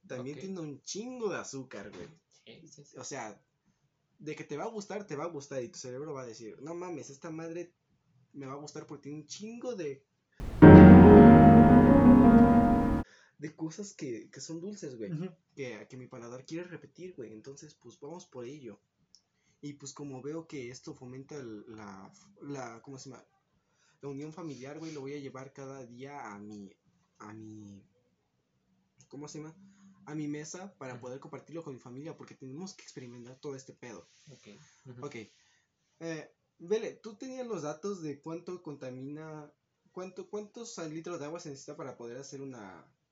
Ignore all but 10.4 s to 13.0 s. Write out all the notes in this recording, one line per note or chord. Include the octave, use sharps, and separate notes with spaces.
F2 D#3 F#3 G#3
A#3
B3
G#3
A#3
A#3
A#3
A#3
B3
C#4
B3
A#3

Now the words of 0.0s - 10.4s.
También tiene un chingo de azúcar, güey. O sea, de que te va a gustar, te va a gustar y tu cerebro va a decir, no mames, esta madre me va a gustar porque tiene un chingo de,